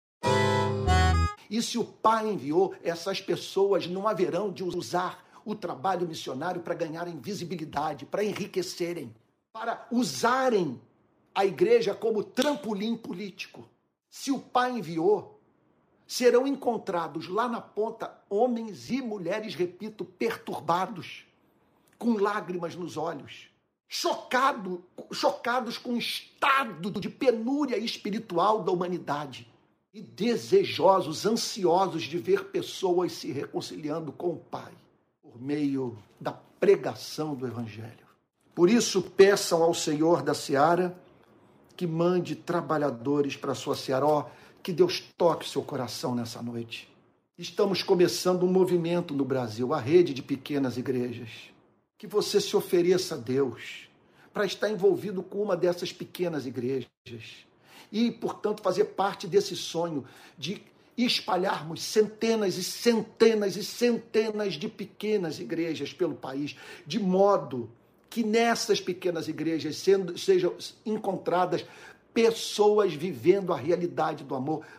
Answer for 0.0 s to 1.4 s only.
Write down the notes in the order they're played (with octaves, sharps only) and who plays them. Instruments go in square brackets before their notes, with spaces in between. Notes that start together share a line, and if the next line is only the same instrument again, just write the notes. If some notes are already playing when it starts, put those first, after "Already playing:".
[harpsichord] C#2 G#2 C3 [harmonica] E4 A4 B4
[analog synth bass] E2 [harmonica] F#3 F#4 F#5
[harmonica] G#4 D#6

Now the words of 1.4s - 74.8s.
E se o Pai enviou, essas pessoas não haverão de usar o trabalho missionário para ganharem visibilidade, para enriquecerem, para usarem a igreja como trampolim político. Se o Pai enviou, serão encontrados lá na ponta homens e mulheres, repito, perturbados, com lágrimas nos olhos, chocado, chocados com o estado de penúria espiritual da humanidade e desejosos, ansiosos de ver pessoas se reconciliando com o Pai por meio da pregação do Evangelho. Por isso, peçam ao Senhor da seara que mande trabalhadores para a sua seara. Oh, que Deus toque seu coração nessa noite. Estamos começando um movimento no Brasil, a rede de pequenas igrejas. Que você se ofereça a Deus para estar envolvido com uma dessas pequenas igrejas e, portanto, fazer parte desse sonho de espalharmos centenas e centenas e centenas de pequenas igrejas pelo país, de modo que nessas pequenas igrejas sendo, sejam encontradas pessoas vivendo a realidade do amor.